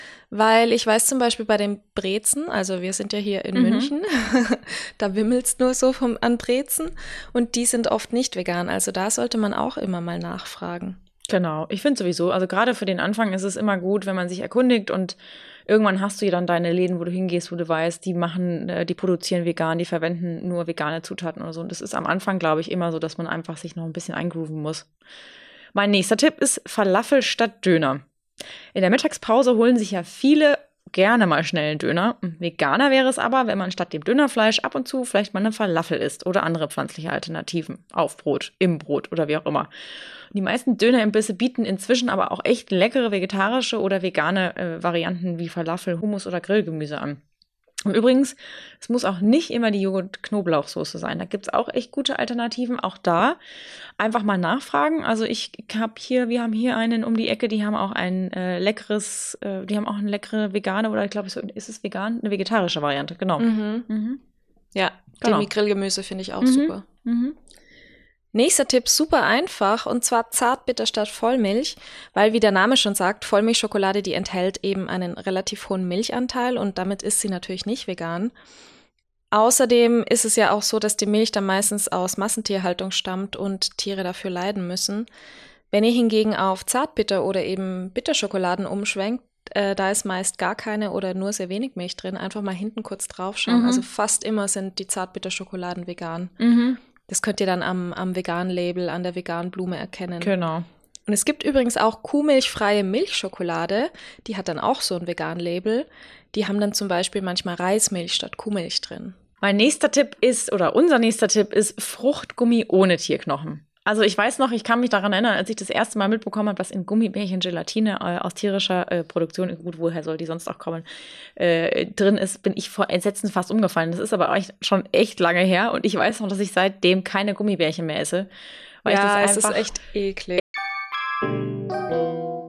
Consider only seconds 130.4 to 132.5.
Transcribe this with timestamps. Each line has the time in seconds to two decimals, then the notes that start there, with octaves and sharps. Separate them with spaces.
130.54 G5 D6 A6 C#7
130.92 C6 D6 E6 G#6
131.22 B2 D3 G3 A3
131.70 F#4 D#5 G5
131.89 E3 B3 F4